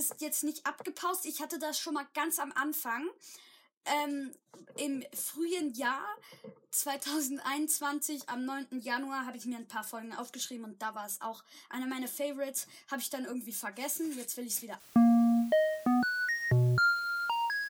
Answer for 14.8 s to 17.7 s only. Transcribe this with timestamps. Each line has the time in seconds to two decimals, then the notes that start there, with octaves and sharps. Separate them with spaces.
14.96 A#3
15.52 D#5
15.86 B3
16.03 F#6
16.29 A#6
16.51 B2
16.78 F6
17.30 A#5
17.50 G#6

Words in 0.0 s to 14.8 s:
ist jetzt nicht abgepaust. Ich hatte das schon mal ganz am Anfang. Ähm, Im frühen Jahr 2021, am 9. Januar, habe ich mir ein paar Folgen aufgeschrieben und da war es auch einer meiner Favorites. Habe ich dann irgendwie vergessen. Jetzt will ich es wieder